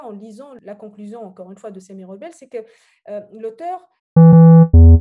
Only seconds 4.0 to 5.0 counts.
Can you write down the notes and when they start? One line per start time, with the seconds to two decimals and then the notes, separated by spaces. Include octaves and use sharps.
4.16 E3
4.33 E3
4.73 E2